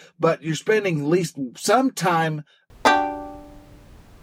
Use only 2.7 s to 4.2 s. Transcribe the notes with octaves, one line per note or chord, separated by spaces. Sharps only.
D4 F#4 G4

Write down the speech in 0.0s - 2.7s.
but you're spending at least some time,